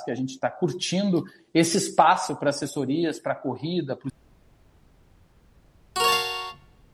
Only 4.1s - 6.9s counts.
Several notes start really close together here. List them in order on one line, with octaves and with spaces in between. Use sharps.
F#4 A#4 C#5 A5 F5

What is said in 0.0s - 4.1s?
que a gente está curtindo esse espaço para assessorias, para corrida, para o